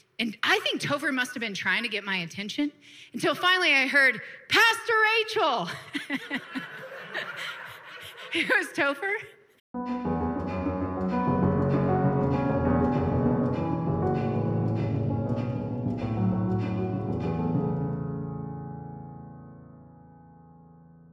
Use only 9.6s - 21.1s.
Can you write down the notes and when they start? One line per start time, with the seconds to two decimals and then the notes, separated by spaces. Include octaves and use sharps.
9.74 B3
9.89 B3
10.05 E2
10.20 E2
10.35 F#2
10.51 F#2
10.66 F#2
10.81 F#2
10.97 F#3
11.12 B3
11.27 F#1
11.43 F#1
11.58 F#2
11.73 F#2
11.88 F#4
12.04 C#3
12.19 E1
12.34 C#4
12.50 E1
12.65 E2
12.80 E2
12.96 F#1
13.11 B2
13.26 B2
13.41 F#2
13.57 E3
13.72 F#2
13.87 F#1
14.02 F#4
14.18 A2
14.33 E3
14.48 A2
14.64 C#4
14.79 F#1
14.94 F#1
15.10 C#4
15.25 B2
15.40 B2
15.55 C#2
15.70 B2
15.86 B1
16.01 A2
16.17 F#3
16.32 A2
16.47 F#4
16.62 F#2
16.77 F#4
16.93 C#3
17.08 E2
17.23 E2
17.39 A3
17.55 C#3